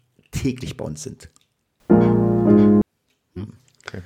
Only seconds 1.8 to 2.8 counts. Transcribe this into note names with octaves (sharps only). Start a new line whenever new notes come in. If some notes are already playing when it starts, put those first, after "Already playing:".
A#1 A#2 G#3 F4 A#4
G#2 G#3 F4